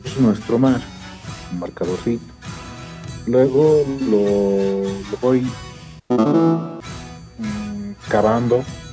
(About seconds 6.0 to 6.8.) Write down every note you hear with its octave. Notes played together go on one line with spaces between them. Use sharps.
B2
A2
D3
E3